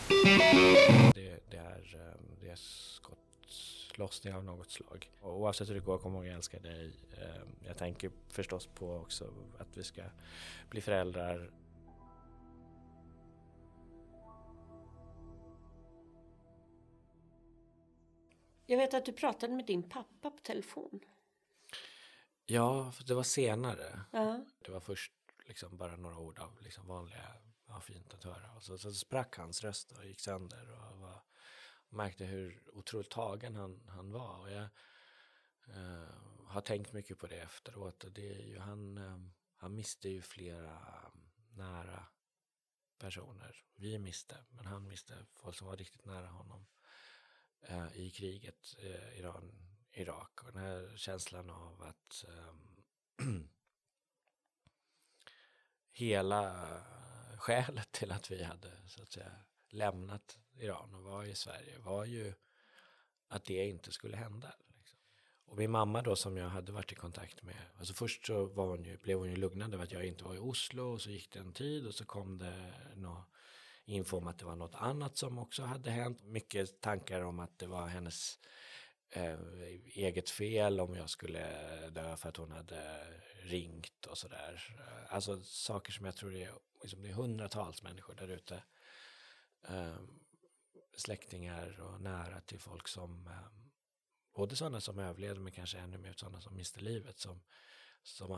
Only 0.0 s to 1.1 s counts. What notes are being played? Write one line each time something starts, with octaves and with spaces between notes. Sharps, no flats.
G4
G3
F#4 E5
C#4 F#4
C#5 D5
A2 C3